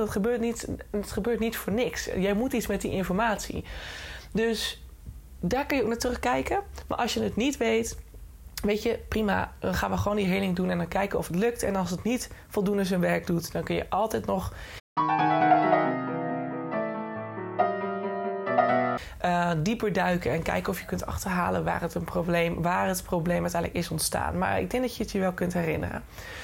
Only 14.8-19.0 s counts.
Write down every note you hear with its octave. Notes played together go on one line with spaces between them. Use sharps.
D#3 B5 C#6
G5 A5
D#3 F#5 G#5
E5 F#5
D#3 F#5
F5
F#3 E5
D#5 F5
C3
E3
C3
E3
A3 D5 E5
A3
A2
F#3
G3 D#5 F5
G3
G3
G3
B2 D5 E5
D#5 F5
B2 E5 F#5